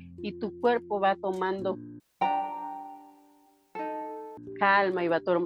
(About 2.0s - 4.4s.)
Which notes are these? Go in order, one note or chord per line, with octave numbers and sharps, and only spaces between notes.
D4 G4 A#4 G5 A#5
D#4 A4